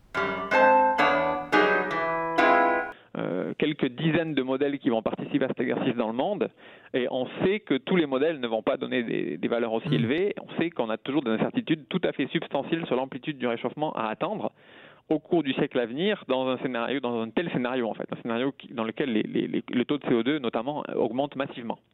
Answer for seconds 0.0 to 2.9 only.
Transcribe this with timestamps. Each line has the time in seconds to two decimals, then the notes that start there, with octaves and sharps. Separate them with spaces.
0.14 F#2 G3
0.51 G#3 C4 C5 A5
0.98 E2 B3 D4 C#5 F#5
1.52 F#3 G3 B3 D#4 G#4
1.91 E3
2.38 G#3 B3 C4 E4 F4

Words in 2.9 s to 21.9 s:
euh, quelques dizaines de modèles qui vont participer à cet exercice dans le monde. Et on sait que tous les modèles ne vont pas donner des, des valeurs aussi élevées. On sait qu'on a toujours des incertitudes tout à fait substantielles sur l'amplitude du réchauffement à attendre au cours du siècle à venir dans un scénario, dans un tel scénario en fait, un scénario qui, dans lequel les, les, les, le taux de CO2 notamment augmente massivement.